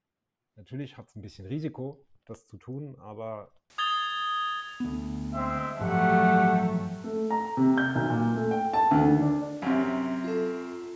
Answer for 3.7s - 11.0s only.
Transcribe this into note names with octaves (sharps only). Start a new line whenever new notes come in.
D#6 G#6 A6 G7
D2 B3
G#3 C4 E5
A1 G2 F3 F#3 A3 G4 F#5
A3
A#5
C3
G6
B1
A#2
A3
G5
A5
D2
D#3
D4
F#2 C3 F#3
F4 A4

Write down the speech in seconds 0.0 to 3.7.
natürlich hat es ein bisschen Risiko, das zu tun, aber